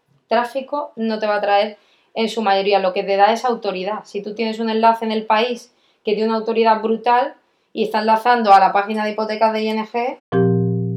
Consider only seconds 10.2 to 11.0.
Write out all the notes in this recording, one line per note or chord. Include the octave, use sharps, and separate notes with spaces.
A#2 F3 C4 G4